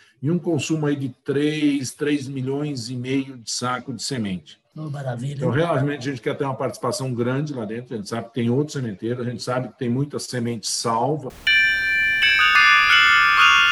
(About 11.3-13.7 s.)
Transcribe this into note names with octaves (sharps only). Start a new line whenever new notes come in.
G6 A6 D7 F#7
G6 G#6 C#7 D7 E7 F#7
D#6 F#6 F7
D6 F#6 A6 C7 D#7
F6 F#6 C#7 E7 F#7
C#6 D#6 F6 F#6 D#7 F7